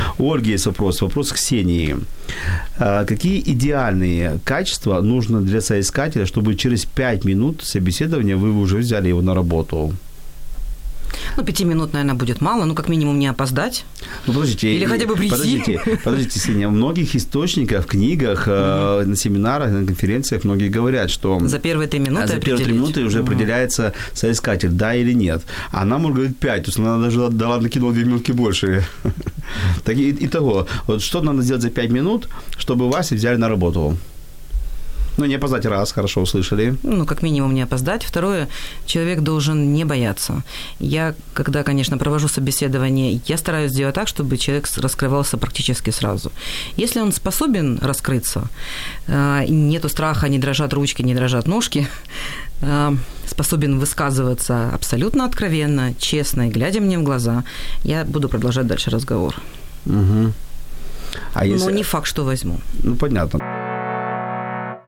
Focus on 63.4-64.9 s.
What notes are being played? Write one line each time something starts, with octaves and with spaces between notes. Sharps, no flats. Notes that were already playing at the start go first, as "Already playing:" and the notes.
Already playing: B2 F#3 A3
A4